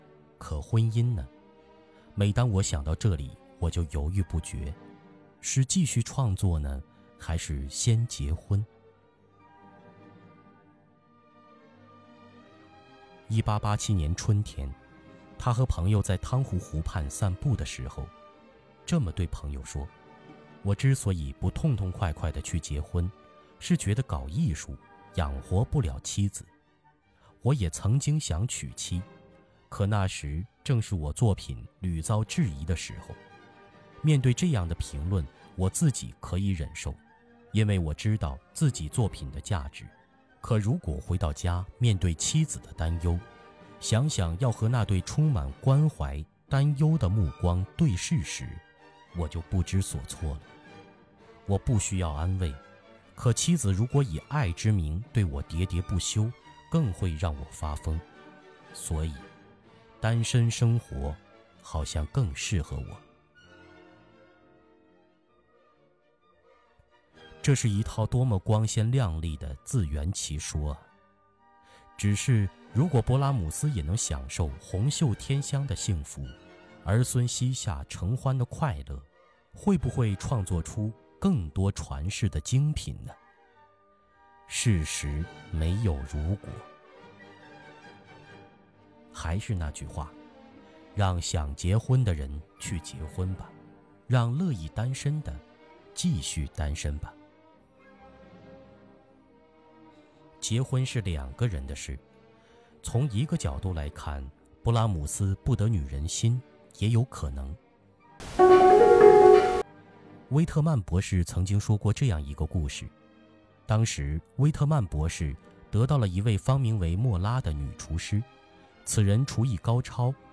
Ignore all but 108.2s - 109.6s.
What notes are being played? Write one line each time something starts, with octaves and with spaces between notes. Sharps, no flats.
F#4
F#4
F#4
G#4
A#4
G#4
F#4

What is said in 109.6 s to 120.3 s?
威特曼博士曾经说过这样一个故事：当时威特曼博士得到了一位芳名为莫拉的女厨师，此人厨艺高超，